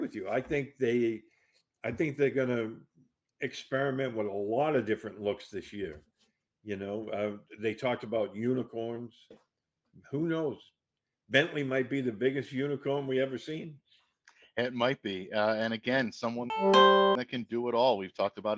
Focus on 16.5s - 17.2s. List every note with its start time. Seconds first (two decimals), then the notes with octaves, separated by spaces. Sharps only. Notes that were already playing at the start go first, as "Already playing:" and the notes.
Already playing: A4
16.59 G3
16.74 C5